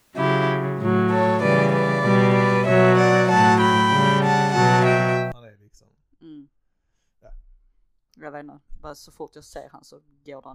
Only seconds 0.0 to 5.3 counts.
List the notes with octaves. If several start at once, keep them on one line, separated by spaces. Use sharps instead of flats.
C#3 F#3 E4 G4
A2 F#3
A4 C#5
C#3 E3 G3 B4 D5
B4 D5
B2 G3
B4 D5
B2 F#3 C#5 E5
D5 F#5
A2 F#3 F#5 A5
G5 B5
C#3 G3
F#5 A5
B2 F#3 F#5 A5
E5 G5